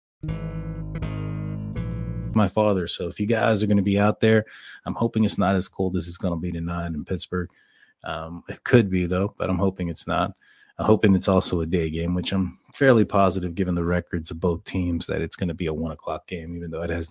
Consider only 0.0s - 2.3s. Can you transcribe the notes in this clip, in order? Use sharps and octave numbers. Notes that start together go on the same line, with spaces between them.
D#3
G#1 G#2 E3
E3
G#1 G#2 D#3
A#1 G#2 E3